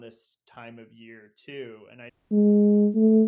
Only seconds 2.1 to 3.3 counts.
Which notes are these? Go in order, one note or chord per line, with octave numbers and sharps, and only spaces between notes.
G#3
A3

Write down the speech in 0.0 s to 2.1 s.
this time of year too, and I